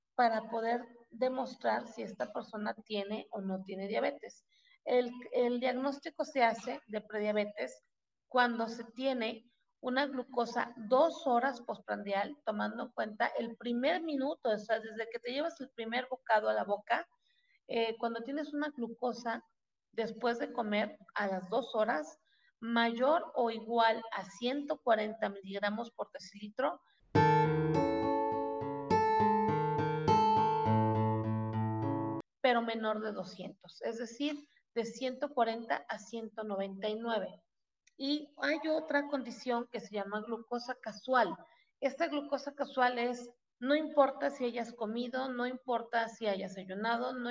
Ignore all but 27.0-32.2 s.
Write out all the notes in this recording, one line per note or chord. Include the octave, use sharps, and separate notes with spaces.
D#3 A4
E2
C#4 A4
C#4
C#4
C#3
G#3 A4
G#3
D#3
D#3
G#3 A4
D#3
A2
A2
A2
A2
C#3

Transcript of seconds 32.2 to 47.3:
pero menor de 200, es decir, de 140 a 199. Y hay otra condición que se llama glucosa casual. Esta glucosa casual es, no importa si hayas comido, no importa si hayas ayunado, no